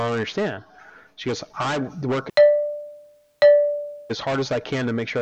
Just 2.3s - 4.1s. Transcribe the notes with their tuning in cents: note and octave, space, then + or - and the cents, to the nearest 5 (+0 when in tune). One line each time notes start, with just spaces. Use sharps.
D5 +10
D5 -5